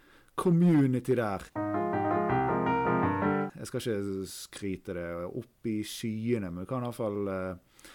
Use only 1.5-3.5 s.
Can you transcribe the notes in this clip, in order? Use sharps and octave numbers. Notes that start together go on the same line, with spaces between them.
G#2 D#4
F3 G#3 F4
G#2 G4
D#4
F3 G#3 F4
C2 G4
C3 F3 G#3 A#4
C2 A#4
C3 F3 G#3
G2
D3 G3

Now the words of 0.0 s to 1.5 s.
community der.